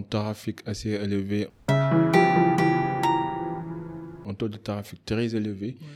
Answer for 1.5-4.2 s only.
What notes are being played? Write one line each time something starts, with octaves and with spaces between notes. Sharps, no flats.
C#3 E5
E3
F3 G4
F3
E3 G4
A#5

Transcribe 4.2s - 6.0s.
un taux de trafic très élevé,